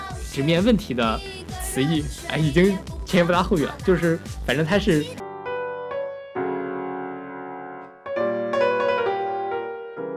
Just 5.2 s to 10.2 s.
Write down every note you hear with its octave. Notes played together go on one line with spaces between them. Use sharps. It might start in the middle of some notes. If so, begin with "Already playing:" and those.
Already playing: G2 D3 F#3 G4
B4
C#5
D2 C#3 F#3
C#5
A#2 G3 D5
C#5
B4
C#5
B4
A#4
G4
A#4
C#3 E3 G3 A#4